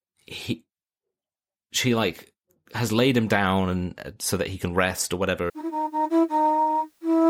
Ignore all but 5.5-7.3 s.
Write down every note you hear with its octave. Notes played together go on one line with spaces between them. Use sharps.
D#4
E4
D#4
D#4
E4
D#4
E4